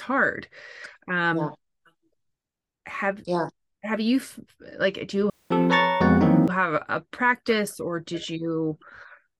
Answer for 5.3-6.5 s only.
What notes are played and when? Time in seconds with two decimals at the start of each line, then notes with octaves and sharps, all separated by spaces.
5.50 F3 C4 G4 A4
5.70 B4 C#5 A5 A#5 C#6 A6
6.00 F2 G#3 B3 F#4 F#5
6.21 D#3 E3 F#3 A#3 C4 D#4